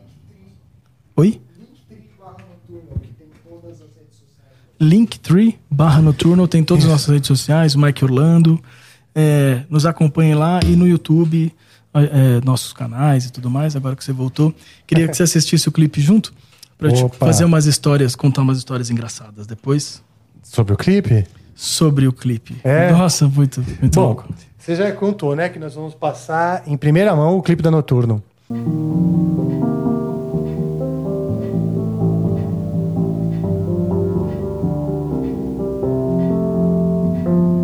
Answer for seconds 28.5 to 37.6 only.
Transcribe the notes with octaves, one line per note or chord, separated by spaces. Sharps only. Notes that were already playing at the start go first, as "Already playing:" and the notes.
Already playing: A#2 A#3
D#3
F2
D#3
C3
A#3
A#3
A#3
D#2
D#2
C4
G3
A2
A1
A3
A1
G2
A1
A1
A1
A1
G2
F3
G2
D2
G3
D3
G3
C2
C2
G3
C3
F2
A3
F2
F2
G1
F3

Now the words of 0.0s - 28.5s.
Oi? Linktree barra Noturno tem todas as nossas redes sociais, o Mike Orlando. É, nos acompanhe lá e no YouTube, é, nossos canais e tudo mais. Agora que você voltou, queria que você assistisse o clipe junto pra te Opa. fazer umas histórias, contar umas histórias engraçadas depois Sobre o clipe? sobre o clipe. É? Nossa, muito, muito Bom, louco. você já contou, né, que nós vamos passar em primeira mão o clipe da Noturno.